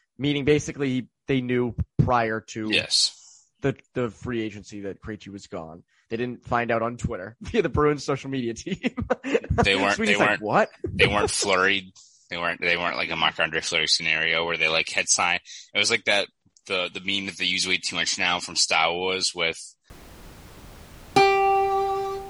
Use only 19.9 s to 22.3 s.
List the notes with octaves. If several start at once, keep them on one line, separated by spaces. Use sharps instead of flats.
G4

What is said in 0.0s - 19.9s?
meaning basically they knew prior to yes the the free agency that Krejci was gone. They didn't find out on Twitter via the Bruins social media team. they weren't. they weren't. Like, what? they weren't flurried. They weren't. They weren't like a Marc Andre Fleury scenario where they like head sign. It was like that the the meme that they use way too much now from Star Wars with